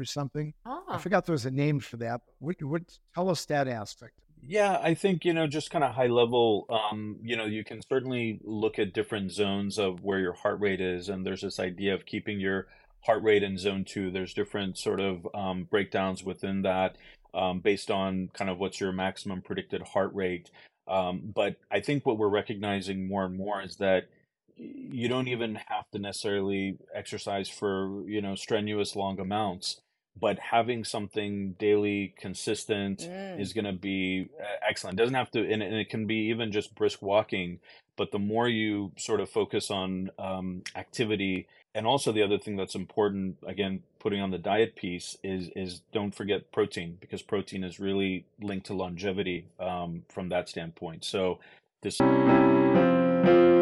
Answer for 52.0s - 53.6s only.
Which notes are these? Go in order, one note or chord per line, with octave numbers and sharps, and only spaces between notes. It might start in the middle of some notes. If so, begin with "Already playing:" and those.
Already playing: C3 G3 C#4 E4
C3 G3 C#4 E4
F3 C4 F4
F3 C4 F4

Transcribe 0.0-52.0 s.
something. I ah. forgot there was a name for that. What, what, tell us that aspect. Yeah, I think, you know, just kind of high level, um, you know, you can certainly look at different zones of where your heart rate is. And there's this idea of keeping your heart rate in zone two. There's different sort of um, breakdowns within that um, based on kind of what's your maximum predicted heart rate. Um, but I think what we're recognizing more and more is that you don't even have to necessarily exercise for you know strenuous long amounts but having something daily consistent mm. is going to be uh, excellent. It doesn't have to and, and, it can be even just brisk walking but the more you sort of focus on um, activity and also the other thing that's important again putting on the diet piece is is don't forget protein because protein is really linked to longevity um, from that standpoint. So this